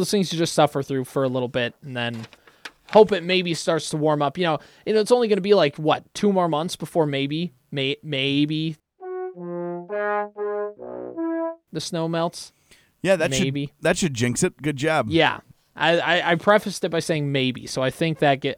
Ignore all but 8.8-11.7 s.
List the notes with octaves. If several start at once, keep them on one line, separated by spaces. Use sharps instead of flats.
F#4
F3
G#3
G#3
B1
E4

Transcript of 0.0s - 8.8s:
those things you just suffer through for a little bit, and then hope it maybe starts to warm up. You know, you know, it's only going to be like what two more months before maybe, may, maybe